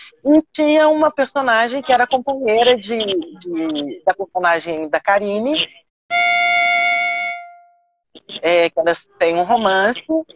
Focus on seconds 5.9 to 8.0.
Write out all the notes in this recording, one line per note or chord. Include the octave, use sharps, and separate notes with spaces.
F5 C#7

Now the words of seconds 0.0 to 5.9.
E tinha uma personagem que era companheira de, de da personagem da Karine,